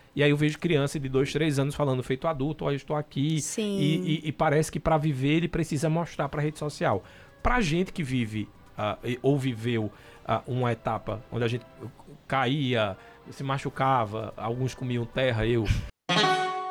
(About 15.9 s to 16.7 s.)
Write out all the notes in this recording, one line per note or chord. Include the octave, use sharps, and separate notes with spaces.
F3
G#3
F#4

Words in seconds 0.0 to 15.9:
E aí eu vejo criança de 2, 3 anos falando feito adulto, eu estou aqui. Sim. E, e- e parece que para viver ele precisa mostrar para a rede social. Para gente que vive e- ou viveu ah, uma etapa onde a gente caía, se machucava, alguns comiam terra, eu,